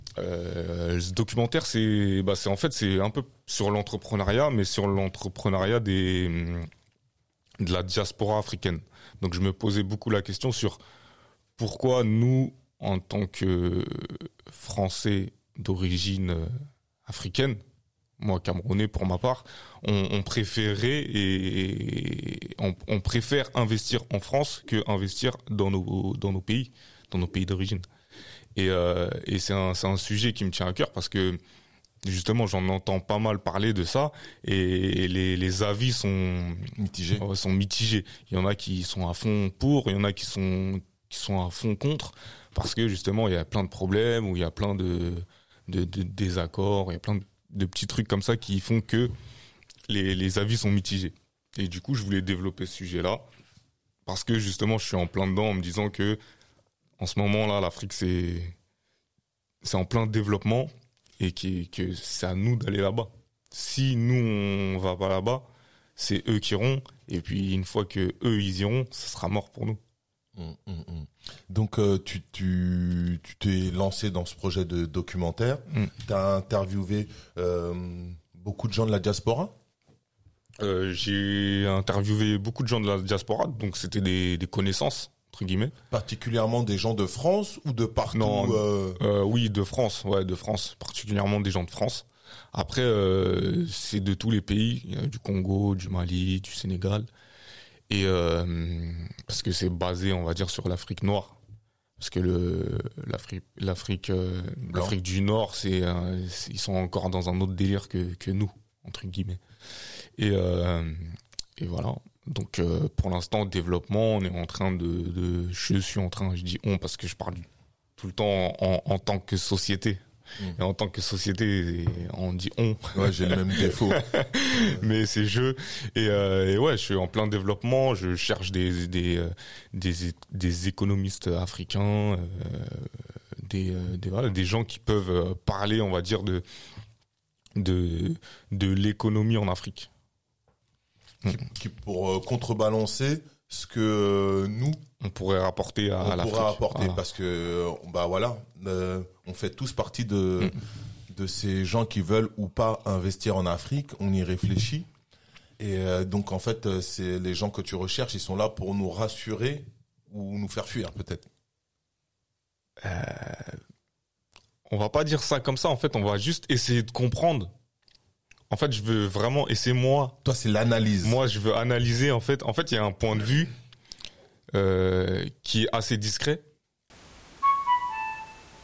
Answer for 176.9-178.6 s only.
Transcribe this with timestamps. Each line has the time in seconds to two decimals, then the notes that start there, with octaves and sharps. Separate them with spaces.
177.42 C#6
177.66 B5
177.89 A5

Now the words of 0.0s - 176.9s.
euh, ce documentaire, c'est, bah, c'est en fait, c'est un peu sur l'entrepreneuriat, mais sur l'entrepreneuriat hum, de la diaspora africaine. Donc, je me posais beaucoup la question sur pourquoi nous, en tant que Français d'origine euh, africaine, moi Camerounais pour ma part, on, préférait et préfère investir en France que investir dans nos pays, dans nos pays d'origine. Et, euh, et c'est un, c'est un sujet qui me tient à cœur parce que justement j'en entends pas mal parler de ça et les, les avis sont Mitigé. euh, sont mitigés. Il y en a qui sont à fond pour, il y en a qui sont qui sont à fond contre parce que justement il y a plein de problèmes ou il y a plein de de, de désaccords, il y a plein de, de petits trucs comme ça qui font que les, les avis sont mitigés. Et du coup, je voulais développer ce sujet-là parce que justement, je suis en plein dedans en me disant que en ce moment-là, l'Afrique c'est c'est en plein développement et qui, que c'est à nous d'aller là-bas. Si nous on va pas là-bas, c'est eux qui iront et puis une fois que eux ils iront, ça sera mort pour nous. Hum, hum, hum. Donc euh, tu tu tu t'es lancé dans ce projet de documentaire. Mm. Tu as interviewé euh, beaucoup de gens de la diaspora? Euh, j'ai interviewé beaucoup de gens de la diaspora, donc c'était des, des connaissances entre guillemets. Particulièrement des gens de France ou de partout Non, euh, Euh, oui, de France, ouais, de France, particulièrement des gens de France. Après, euh, c'est de tous les pays, du Congo, du Mali, du Sénégal, et euh, parce que c'est basé, on va dire, sur l'Afrique noire, parce que le l'Afrique, l'Afrique, euh, Blanc. l'Afrique du Nord, c'est, euh, c'est- ils sont encore dans un autre délire que que nous, entre guillemets. Et euh, et voilà. Donc euh, pour l'instant, développement, on est en train de, de, je suis en train, je dis on parce que je parle tout le temps en, en tant que société. Mm. Et en tant que société, on dit on, ouais, j'ai le même défaut. mais c'est je. Et, euh, et ouais, je suis en plein développement. Je cherche des des euh, des, des économistes africains, euh, des euh, des, voilà, des gens qui peuvent euh, parler, on va dire de de de l'économie en Afrique. Qui pour euh, contrebalancer ce que euh, nous On pourrait rapporter à, on à l'Afrique. pourra apporter Voilà. parce que euh, bah voilà euh, on fait tous partie de de ces gens qui veulent ou pas investir en Afrique on y réfléchit et euh, donc en fait euh, c'est les gens que tu recherches ils sont là pour nous rassurer ou nous faire fuir peut-être on va pas dire ça comme ça. En fait, on va juste essayer de comprendre. En fait, je veux vraiment, et c'est moi, toi c'est l'analyse moi, je veux analyser. En fait, en fait, il y a un point de vue euh, qui est assez discret,